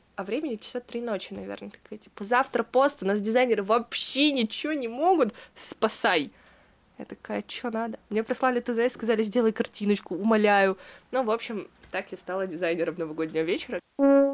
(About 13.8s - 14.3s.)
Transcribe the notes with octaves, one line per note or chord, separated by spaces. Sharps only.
C#4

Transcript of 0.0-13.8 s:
А времени часа три ночи, наверное. Такая, типа, завтра пост, у нас дизайнеры вообще ничего не могут, спасай. Я такая, что надо? Мне прислали ТЗ, сказали, сделай картиночку, умоляю. Ну, в общем, так я стала дизайнером новогоднего вечера.